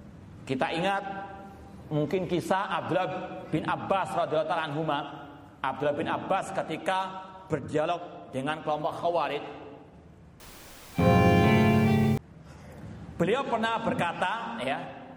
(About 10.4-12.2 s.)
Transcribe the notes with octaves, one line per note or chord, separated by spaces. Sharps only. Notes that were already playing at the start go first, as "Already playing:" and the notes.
G#1 F2 G#2 B2 F#3 G#3 F4 G5
F#2 C#3 A3
G4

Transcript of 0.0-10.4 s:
Kita ingat mungkin kisah Abdullah bin Abbas radhiyallahu anhu Abdullah bin Abbas ketika berdialog dengan kelompok Khawarij.